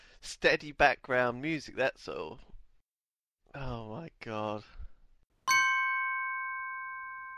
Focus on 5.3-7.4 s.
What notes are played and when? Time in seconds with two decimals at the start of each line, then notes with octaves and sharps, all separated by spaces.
5.48 C6 G6 C#7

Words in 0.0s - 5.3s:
steady background music, that's all. Oh my god.